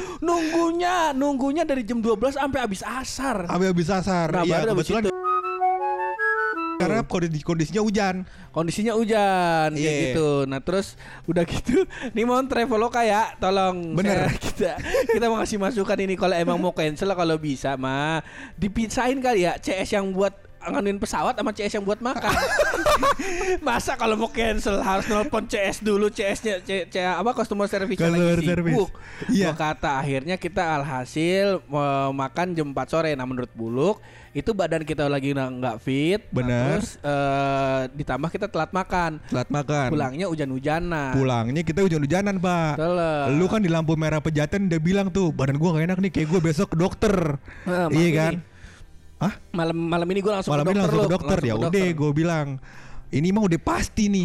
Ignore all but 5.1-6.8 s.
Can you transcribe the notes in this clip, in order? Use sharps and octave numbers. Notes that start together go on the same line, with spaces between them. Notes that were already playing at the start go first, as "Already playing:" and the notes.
Already playing: F#4
D#6
F#4 E6
F#5
C#5 G#5
A5
A4 G#6
F#6
E4 E6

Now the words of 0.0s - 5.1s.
Nunggunya, nunggunya dari jam 12 sampai habis asar. Sampai habis asar. Nah, Iya, habis kebetulan itu.